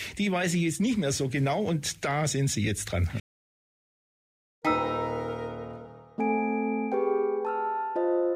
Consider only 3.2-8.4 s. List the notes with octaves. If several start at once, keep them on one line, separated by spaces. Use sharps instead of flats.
D#1 D#4 A#4 B4 G5 A#5 E6 B6
A3 C4 A4 G#5 D7
G4 G#4 B4 G5
A5 E6 F6
F4 C5 D#5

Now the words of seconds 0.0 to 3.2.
die weiß ich jetzt nicht mehr so genau und da sind Sie jetzt dran, Herr